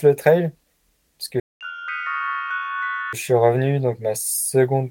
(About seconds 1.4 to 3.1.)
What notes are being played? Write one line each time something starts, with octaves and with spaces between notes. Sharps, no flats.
F6 F#6 F7
D#6 F#6 G6 B6 C#7 D#7
C#6 D#6 F6 A6 A#6
C#6
F#6
F#6 A6 B6